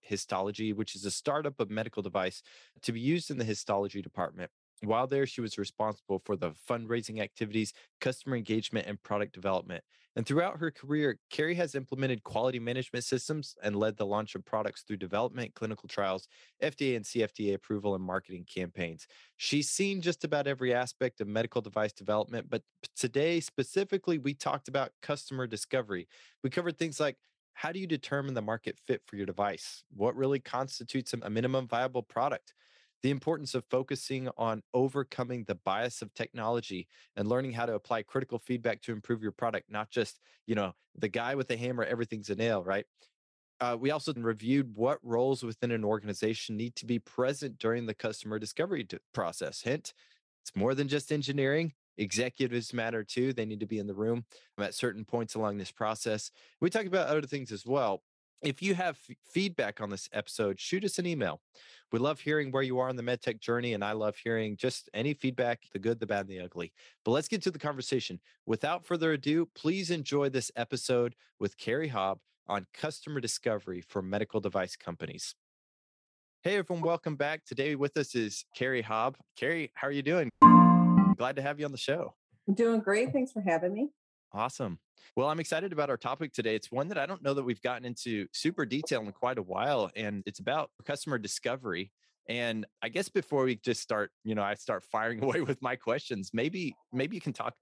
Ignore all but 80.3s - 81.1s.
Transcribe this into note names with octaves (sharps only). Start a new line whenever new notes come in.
F3 A#3 D4 C6
G3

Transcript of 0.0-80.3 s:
Histology, which is a startup of medical device to be used in the histology department. While there, she was responsible for the fundraising activities, customer engagement, and product development. And throughout her career, Kari has implemented quality management systems and led the launch of products through development, clinical trials, FDA and CFDA approval, and marketing campaigns. She's seen just about every aspect of medical device development, but today specifically, we talked about customer discovery. We covered things like how do you determine the market fit for your device? What really constitutes a minimum viable product? The importance of focusing on overcoming the bias of technology and learning how to apply critical feedback to improve your product, not just, you know, the guy with the hammer, everything's a nail, right? Uh, we also reviewed what roles within an organization need to be present during the customer discovery process. Hint, it's more than just engineering. Executives matter too. They need to be in the room at certain points along this process. We talked about other things as well if you have f- feedback on this episode, shoot us an email. We love hearing where you are on the MedTech journey, and I love hearing just any feedback the good, the bad, and the ugly. But let's get to the conversation. Without further ado, please enjoy this episode with Kari Haab on customer discovery for medical device companies. Hey, everyone, welcome back. Today with us is Kari Haab. Kari, how are you doing?